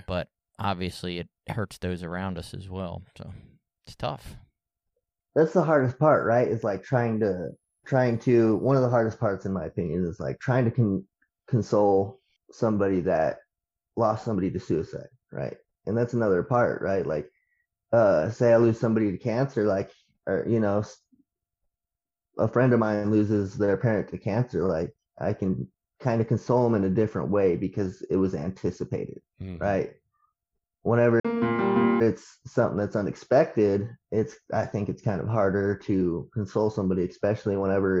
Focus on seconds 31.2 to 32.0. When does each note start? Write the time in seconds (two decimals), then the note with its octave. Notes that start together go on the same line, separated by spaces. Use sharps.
31.24 A#3
31.42 A#2
31.59 G3
31.76 A#2